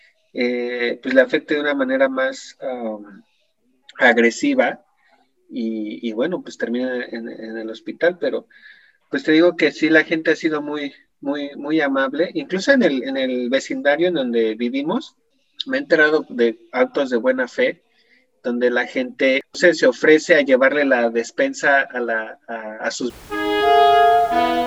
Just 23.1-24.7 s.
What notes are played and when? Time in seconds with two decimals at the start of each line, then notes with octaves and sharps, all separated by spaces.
23.31 D#4 G#4
23.62 A4 F5
24.31 B3 E4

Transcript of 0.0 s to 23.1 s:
eh, pues le afecte de una manera más agresiva y, bueno, pues termina en el hospital, pero pues te digo que sí, la gente ha sido muy, muy, muy amable, incluso en el, en el vecindario en donde vivimos, me he enterado de actos de buena fe, donde la gente se, se ofrece a llevarle la despensa a, la, a, a, sus